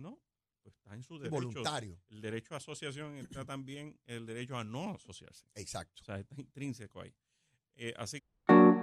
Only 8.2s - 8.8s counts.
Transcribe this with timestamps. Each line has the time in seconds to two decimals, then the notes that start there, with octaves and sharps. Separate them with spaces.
8.49 F#3 A#3 D4 F#4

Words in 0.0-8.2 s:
no, pues está en su derecho. Voluntario. El derecho a asociación está también el derecho a no asociarse. Exacto. O sea, está intrínseco ahí. Eh, así